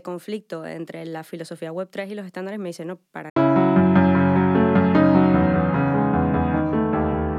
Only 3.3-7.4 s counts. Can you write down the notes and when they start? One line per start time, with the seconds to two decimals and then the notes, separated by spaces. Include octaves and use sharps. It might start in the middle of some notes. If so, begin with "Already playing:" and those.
3.36 C#3 E4
3.56 F#3
3.76 F#2
3.96 F#2
4.15 C#3
4.35 F#3
4.55 A3
4.75 F#2
4.95 C#3 D#4
5.15 F#3
5.34 E2
5.54 E2
5.74 C#3
5.94 G#3
6.13 E2
6.34 E2
6.53 D#3
6.73 A3
6.93 D#2
7.12 D#2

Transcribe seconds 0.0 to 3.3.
conflicto entre la filosofía Web3 y los estándares, me dice, no, para